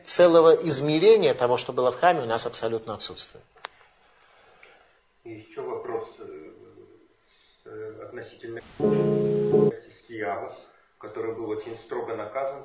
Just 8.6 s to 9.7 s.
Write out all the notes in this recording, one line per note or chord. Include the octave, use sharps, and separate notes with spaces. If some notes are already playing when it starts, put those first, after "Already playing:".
D3 F3 G#3
D3 F3 G#3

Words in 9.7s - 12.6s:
Кискияву, который был очень строго наказан